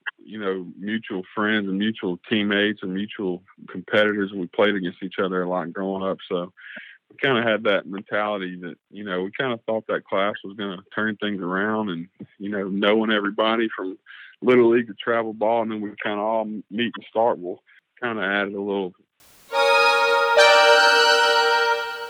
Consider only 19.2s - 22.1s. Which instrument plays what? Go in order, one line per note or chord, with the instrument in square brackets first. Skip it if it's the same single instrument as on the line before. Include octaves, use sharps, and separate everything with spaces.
[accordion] A#4 [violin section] C#5 G#5 D#6
[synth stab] D5 G5 [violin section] E6 F#6 G6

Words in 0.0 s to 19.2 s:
you know mutual friends and mutual teammates and mutual competitors. We played against each other a lot growing up, so kind of had that mentality that you know we kind of thought that class was going to turn things around and you know knowing everybody from little league to travel ball and then we kind of all meet and start will kind of added a little